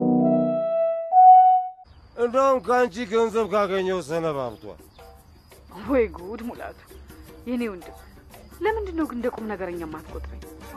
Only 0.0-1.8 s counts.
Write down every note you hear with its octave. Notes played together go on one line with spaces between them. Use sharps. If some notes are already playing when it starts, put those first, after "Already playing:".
Already playing: D#3 F#3 B3
E5
F#5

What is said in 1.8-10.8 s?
እንደውም ከአንቺ ገንዘብ ካገኘው ሰነባብቷል። ወይ ጉድ ሙላቱ፣ የኔ ወንድም ለምንድን ነው ግን እንደ ቁም ነገረኛ ማትቆጥረኝ?